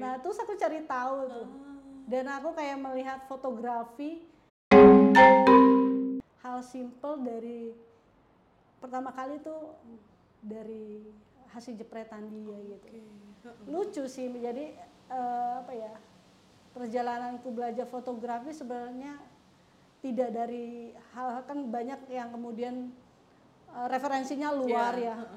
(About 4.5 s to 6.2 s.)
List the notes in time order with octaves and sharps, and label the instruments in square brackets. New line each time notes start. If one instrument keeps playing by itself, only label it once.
[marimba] G3 G#3 C4 G#4 C#5 F#5
C5 G5 A#5 A6
C4 G4 A#4 B5